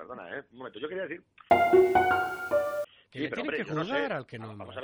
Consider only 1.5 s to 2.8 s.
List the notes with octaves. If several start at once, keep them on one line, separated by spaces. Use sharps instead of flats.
F5
F#4
F#5
F6
D5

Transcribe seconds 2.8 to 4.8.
que tienen que juzgar al que nombra.